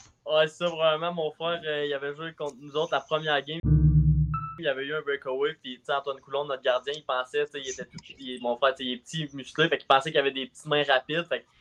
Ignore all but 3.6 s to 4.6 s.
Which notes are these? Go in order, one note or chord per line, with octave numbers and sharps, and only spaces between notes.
C2 A#2 D3 D#3
E6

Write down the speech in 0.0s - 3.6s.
Ouais, ça, vraiment, mon frère, euh, il avait joué contre nous autres la première game,